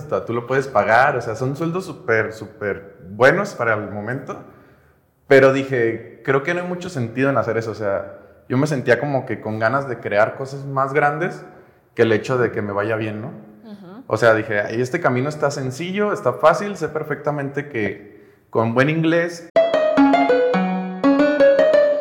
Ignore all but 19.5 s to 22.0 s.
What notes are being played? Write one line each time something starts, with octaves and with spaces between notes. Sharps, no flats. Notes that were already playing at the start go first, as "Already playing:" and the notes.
E5
D#5
C#4
F5
B4
F#3
C#4
D4
C#5
D#5
D5